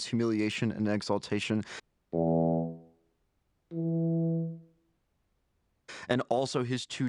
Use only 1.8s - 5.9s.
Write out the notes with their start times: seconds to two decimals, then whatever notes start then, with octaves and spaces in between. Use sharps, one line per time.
2.13 E2
3.73 E3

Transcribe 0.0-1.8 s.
humiliation and exaltation,